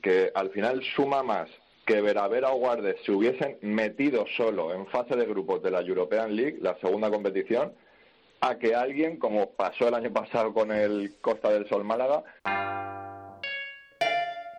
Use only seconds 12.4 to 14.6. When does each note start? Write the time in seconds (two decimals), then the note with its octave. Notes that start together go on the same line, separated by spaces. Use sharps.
12.45 G2 G3 F4
13.44 C#5
14.01 D5 F5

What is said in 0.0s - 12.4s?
que al final suma más que Veravera o Guardes se hubiesen metido solo en fase de grupos de la European League, la segunda competición, a que alguien, como pasó el año pasado con el Costa del Sol Málaga,